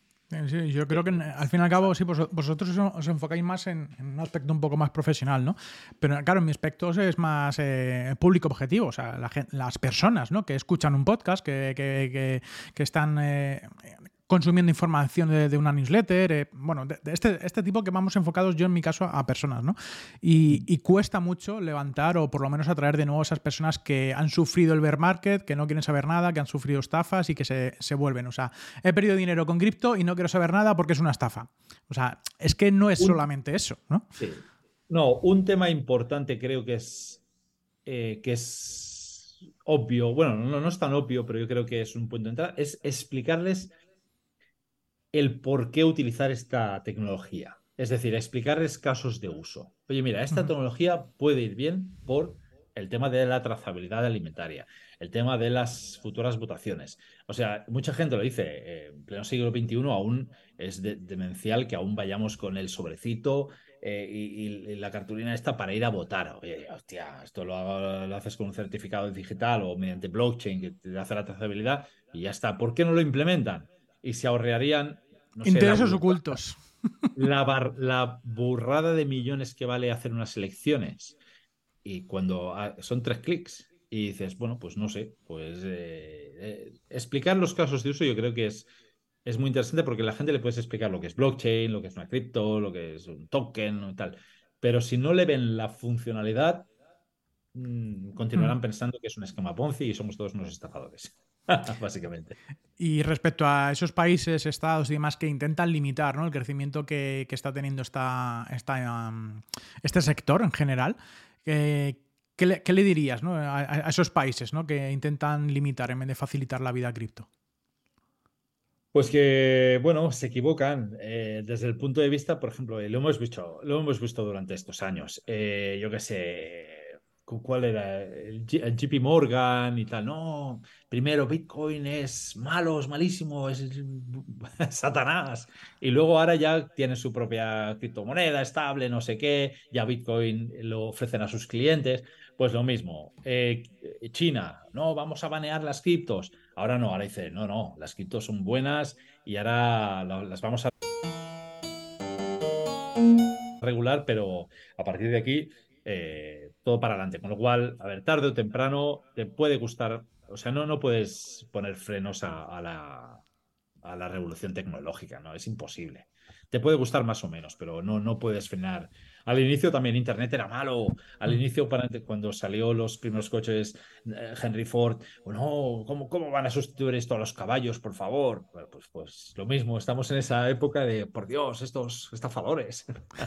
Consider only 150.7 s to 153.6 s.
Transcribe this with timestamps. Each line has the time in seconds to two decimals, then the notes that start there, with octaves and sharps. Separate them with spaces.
150.82 A#4
151.03 E3
151.63 E4
152.00 G2
152.19 G2
152.41 D#3
152.66 C#4
152.96 A#2
153.18 F#5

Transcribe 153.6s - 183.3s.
regular, pero a partir de aquí eh, todo para adelante. Con lo cual, a ver, tarde o temprano te puede gustar, o sea, no, no puedes poner frenos a, la, a la revolución tecnológica, ¿no? Es imposible. Te puede gustar más o menos, pero no, no puedes frenar al inicio también Internet era malo. Al mm. inicio, cuando salió los primeros coches eh, Henry Ford, no, ¿cómo, ¿cómo, van a sustituir esto a los caballos, por favor? pues, pues lo mismo, estamos en esa época de, por Dios, estos estafadores.